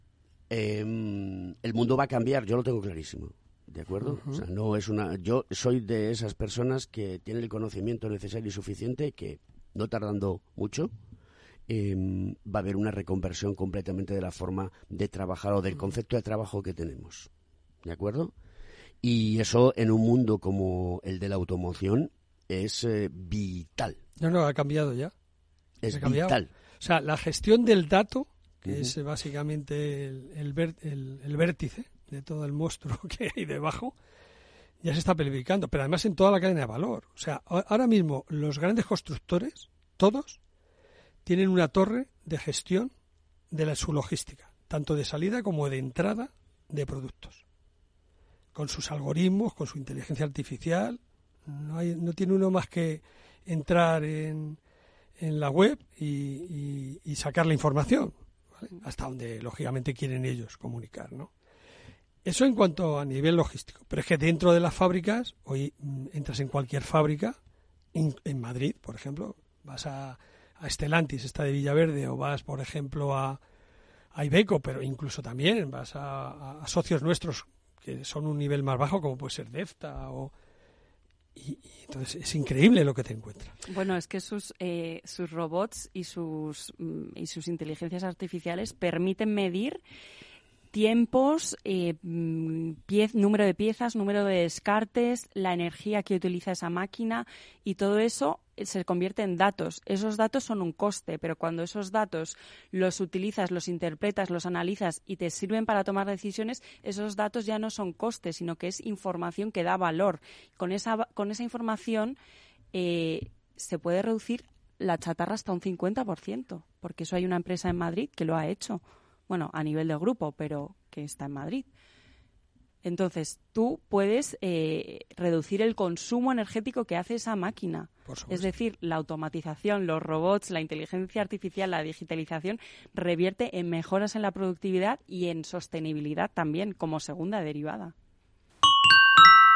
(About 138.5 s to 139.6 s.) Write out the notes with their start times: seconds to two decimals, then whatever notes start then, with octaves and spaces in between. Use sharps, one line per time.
138.63 C#6 F#7
138.84 F7
138.90 G6
139.17 E6
139.25 B6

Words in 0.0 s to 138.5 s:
Eh, el mundo va a cambiar, yo lo tengo clarísimo. ¿De acuerdo? O sea, no es una. Yo soy de esas personas que tienen el conocimiento necesario y suficiente que, no tardando mucho, eh, va a haber una reconversión completamente de la forma de trabajar o del concepto de trabajo que tenemos. ¿De acuerdo? Y eso en un mundo como el de la automoción es eh, vital. No, no, ha cambiado ya. Es Ha cambiado. vital. O sea, la gestión del dato, que es eh, básicamente el, el, ver- el- el vértice de todo el monstruo que hay debajo, ya se está planificando, pero además en toda la cadena de valor. O sea, ahora mismo los grandes constructores, todos, tienen una torre de gestión de la, su logística, tanto de salida como de entrada de productos. Con sus algoritmos, con su inteligencia artificial, no, hay, no tiene uno más que entrar en, en la web y, y- y sacar la información, ¿vale? hasta donde lógicamente quieren ellos comunicar, ¿no? Eso en cuanto a nivel logístico. Pero es que dentro de las fábricas, hoy mm, entras en cualquier fábrica, en Madrid, por ejemplo, vas a, a Estelantis, esta de Villaverde, o vas, por ejemplo, a, a Ibeco, pero incluso también vas a, socios nuestros que son un nivel más bajo, como puede ser Defta, o, y entonces es increíble lo que te encuentras. Bueno, es que sus, eh, sus robots y sus, mm, y sus inteligencias artificiales permiten medir tiempos, eh, mm, piez- número de piezas, número de descartes, la energía que utiliza esa máquina y todo eso se convierte en datos. Esos datos son un coste, pero cuando esos datos los utilizas, los interpretas, los analizas y te sirven para tomar decisiones, esos datos ya no son costes, sino que es información que da valor. Con esa, con esa información eh, se puede reducir la chatarra hasta un 50%, porque eso hay una empresa en Madrid que lo ha hecho. Bueno, a nivel de grupo, pero que está en Madrid. Entonces, tú puedes eh, reducir el consumo energético que hace esa máquina. Es decir, la automatización, los robots, la inteligencia artificial, la digitalización revierte en mejoras en la productividad y en sostenibilidad también como segunda derivada.